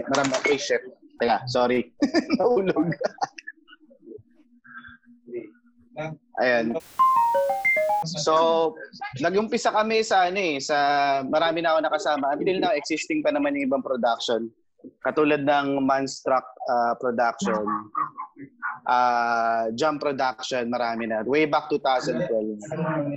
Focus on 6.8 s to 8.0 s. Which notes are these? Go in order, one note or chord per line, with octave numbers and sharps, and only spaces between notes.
C6
A#5
C#5
G5
C7
D#5
G#5